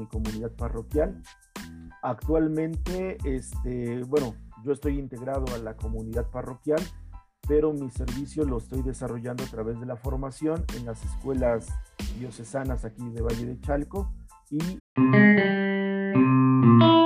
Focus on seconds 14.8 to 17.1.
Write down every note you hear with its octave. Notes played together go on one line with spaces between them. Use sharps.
C3
G#3
G3
C3
A#2
E4